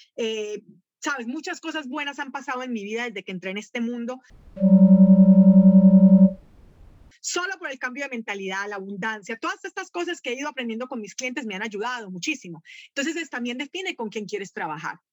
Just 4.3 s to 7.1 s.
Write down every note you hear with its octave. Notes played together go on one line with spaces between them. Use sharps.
F#3 G3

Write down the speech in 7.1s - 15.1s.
solo por el cambio de mentalidad, la abundancia, todas estas cosas que he ido aprendiendo con mis clientes me han ayudado muchísimo. Entonces, también define con quién quieres trabajar.